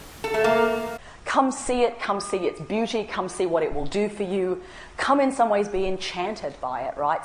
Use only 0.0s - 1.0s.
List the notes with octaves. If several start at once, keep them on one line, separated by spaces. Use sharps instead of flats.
A4
A3
A#3